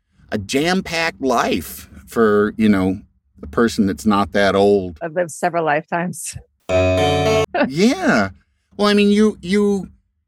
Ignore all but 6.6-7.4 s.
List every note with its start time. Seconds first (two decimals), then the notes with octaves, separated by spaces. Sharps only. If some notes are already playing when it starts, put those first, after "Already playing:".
6.70 F#2
6.98 D3
7.26 A3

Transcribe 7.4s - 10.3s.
yeah. Well, I mean, you you